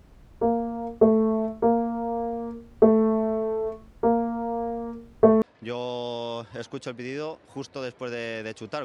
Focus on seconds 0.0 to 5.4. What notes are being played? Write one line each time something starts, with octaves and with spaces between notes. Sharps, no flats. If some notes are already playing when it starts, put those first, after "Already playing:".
A#3
A3
A#3
A3
A#3
A3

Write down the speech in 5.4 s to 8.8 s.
Yo escucho el pitido justo después de, de chutar.